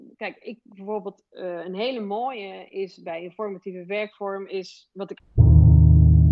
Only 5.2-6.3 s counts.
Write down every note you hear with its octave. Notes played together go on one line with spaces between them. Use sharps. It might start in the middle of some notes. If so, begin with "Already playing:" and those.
D#2 A2 C3 D#3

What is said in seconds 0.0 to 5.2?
Kijk, ik bijvoorbeeld uh, een hele mooie is bij een formatieve werkvorm, is wat ik